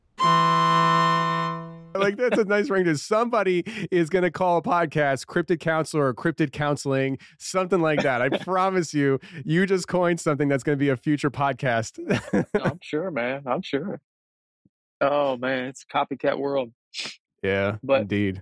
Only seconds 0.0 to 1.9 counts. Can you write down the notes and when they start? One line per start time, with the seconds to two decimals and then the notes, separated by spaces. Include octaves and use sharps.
0.20 E3 C6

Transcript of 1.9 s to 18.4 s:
like that's a nice ring to it. Somebody is going to call a podcast Cryptid Counselor or Cryptid Counseling, something like that. I promise you, you just coined something that's going to be a future podcast. I'm sure, man. I'm sure. Oh man, it's a copycat world. yeah, But- indeed.